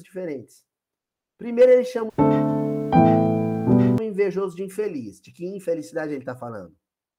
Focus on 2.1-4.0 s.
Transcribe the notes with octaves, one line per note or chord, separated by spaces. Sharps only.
D3 A3 C4 A4
A2 E3 B3 G5
B2 G3 B3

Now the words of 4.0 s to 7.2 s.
o invejoso de infeliz. De que infelicidade ele está falando?